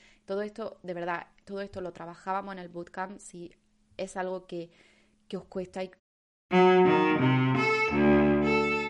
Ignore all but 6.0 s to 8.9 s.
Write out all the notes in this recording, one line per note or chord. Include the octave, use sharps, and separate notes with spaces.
F#3
D#3
C3
A4
D2
A4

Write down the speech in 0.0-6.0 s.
Todo esto, de verdad, todo esto lo trabajábamos en el bootcamp, si es algo que que os cuesta y